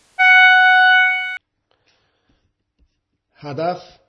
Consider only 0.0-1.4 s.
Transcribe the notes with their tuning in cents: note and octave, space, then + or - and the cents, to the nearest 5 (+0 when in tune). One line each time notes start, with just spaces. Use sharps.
F#5 +5